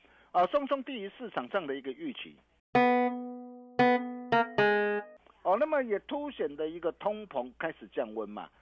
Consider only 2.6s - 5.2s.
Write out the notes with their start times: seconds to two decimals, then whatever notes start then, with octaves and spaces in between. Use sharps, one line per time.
2.75 B3
3.79 B3
4.32 A#3
4.58 G#3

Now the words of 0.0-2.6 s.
啊，双双低于市场上的一个预期。